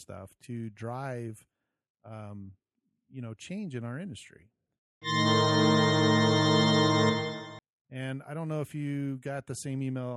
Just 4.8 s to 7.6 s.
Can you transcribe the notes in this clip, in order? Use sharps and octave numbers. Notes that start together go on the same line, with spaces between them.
A2 D#3 C6 A6 A#6